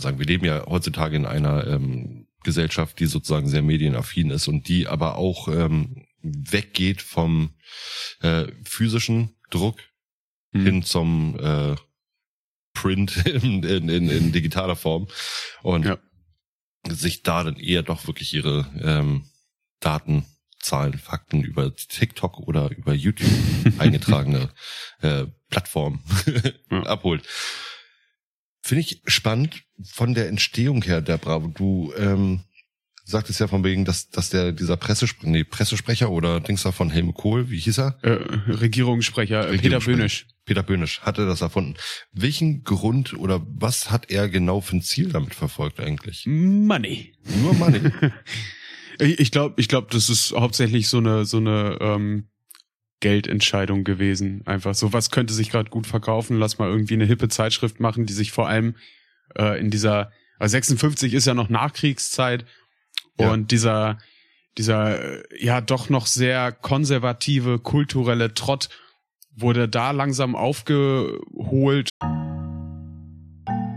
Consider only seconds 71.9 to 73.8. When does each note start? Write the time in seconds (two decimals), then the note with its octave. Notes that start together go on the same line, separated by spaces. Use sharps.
72.01 F2 D#3 A#3 A#5
73.47 A#2 G3 A#3 G5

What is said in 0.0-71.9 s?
sagen, wir leben ja heutzutage in einer ähm, Gesellschaft, die sozusagen sehr medienaffin ist und die aber auch ähm, weggeht vom äh, physischen Druck Hm. hin zum äh, Print in, in, in, in digitaler Form und Ja. sich da dann eher doch wirklich ihre ähm, Daten, Zahlen, Fakten über TikTok oder über YouTube eingetragene äh, Plattform Ja. abholt. Finde ich spannend von der Entstehung her der Bravo. Du ähm, sagtest ja von wegen, dass, dass der dieser Pressesprecher, nee, Pressesprecher oder Dings da von Helmut Kohl, wie hieß er? Äh, Regierungssprecher, äh, Peter Regierungssprecher. Böhnisch. Peter Böhnisch hatte das erfunden. Welchen Grund oder was hat er genau für ein Ziel damit verfolgt eigentlich? Money. Nur Money. Ich ich glaube, ich glaube, das ist hauptsächlich so eine so eine ähm, Geldentscheidung gewesen. Einfach so, was könnte sich gerade gut verkaufen? Lass mal irgendwie eine hippe Zeitschrift machen, die sich vor allem äh, in dieser also 56 ist ja noch Nachkriegszeit Ja. und dieser dieser äh, ja doch noch sehr konservative kulturelle Trott wurde da langsam aufgeholt